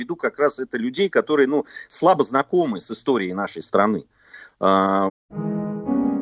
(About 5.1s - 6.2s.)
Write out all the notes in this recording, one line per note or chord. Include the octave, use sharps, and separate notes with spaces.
D#3 E3 G#3
G3 G#3 A#3 B3 C#4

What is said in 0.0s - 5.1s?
виду как раз это людей, которые, ну, слабо знакомы с историей нашей страны. А,